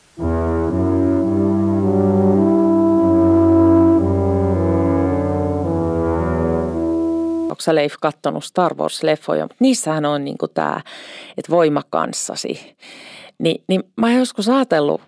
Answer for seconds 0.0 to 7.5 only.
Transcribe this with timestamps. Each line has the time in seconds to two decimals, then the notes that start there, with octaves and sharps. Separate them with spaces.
0.19 E2 E4
0.73 F#2 E4
1.29 G2
1.82 F#3
2.37 E4
2.91 F#2
4.00 F#2 G3
4.55 E3
5.09 D3
5.64 E2 E3
6.18 F#3
6.72 E4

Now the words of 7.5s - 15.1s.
onko sä Leif kattonut Star Wars-leffoja, mutta niissähän on niinku tämä, että voima kanssasi. Ni, niin mä oon joskus ajatellut,